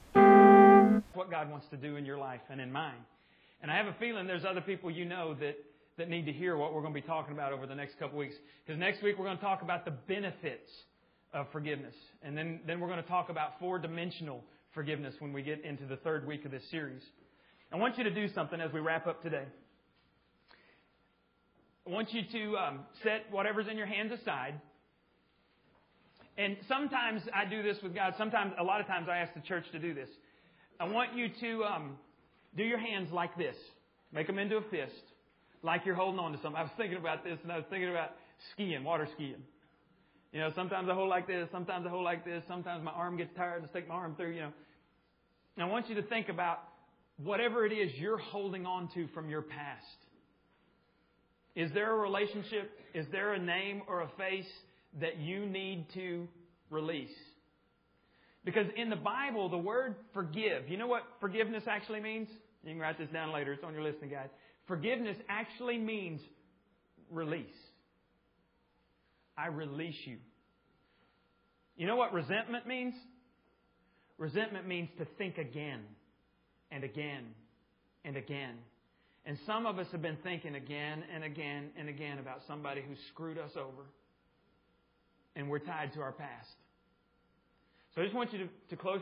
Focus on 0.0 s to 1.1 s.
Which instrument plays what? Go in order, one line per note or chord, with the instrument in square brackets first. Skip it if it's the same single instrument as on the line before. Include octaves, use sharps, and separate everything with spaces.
[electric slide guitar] G#3 A3 B3 [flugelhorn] G4